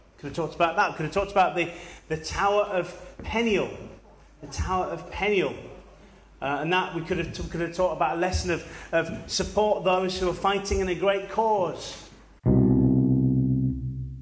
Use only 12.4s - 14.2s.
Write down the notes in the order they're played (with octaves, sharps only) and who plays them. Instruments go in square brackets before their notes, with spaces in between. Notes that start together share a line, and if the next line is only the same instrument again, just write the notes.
[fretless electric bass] C2 B2